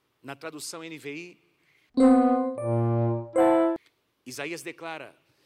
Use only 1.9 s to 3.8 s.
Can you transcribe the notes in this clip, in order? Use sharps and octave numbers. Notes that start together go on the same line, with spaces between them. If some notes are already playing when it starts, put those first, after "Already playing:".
B3 C4 C5
A#2 D5
E4 C5 F#5 A5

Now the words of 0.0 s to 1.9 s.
Na tradução NVI,